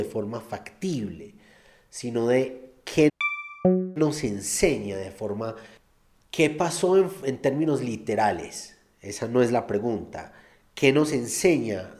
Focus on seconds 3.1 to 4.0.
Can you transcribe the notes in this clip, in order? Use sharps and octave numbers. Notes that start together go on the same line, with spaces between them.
D6
F#3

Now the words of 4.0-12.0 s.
nos enseña de forma... ¿Qué pasó en, términos literales? Esa no es la pregunta. ¿Qué nos enseña